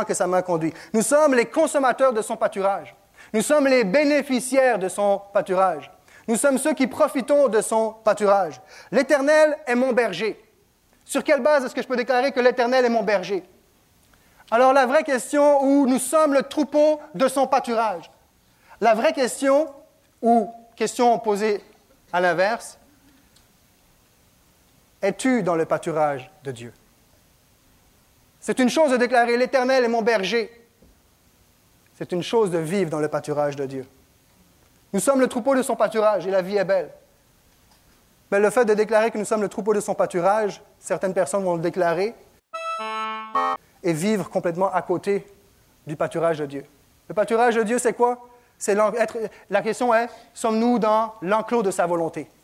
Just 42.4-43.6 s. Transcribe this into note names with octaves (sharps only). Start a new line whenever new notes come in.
E5 E6
A3
C4 A4 D#5 C#6